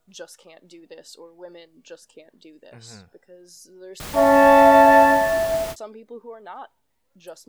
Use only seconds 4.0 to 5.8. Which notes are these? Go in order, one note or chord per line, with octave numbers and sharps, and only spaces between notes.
C#4 E5 A5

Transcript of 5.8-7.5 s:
some people who are not just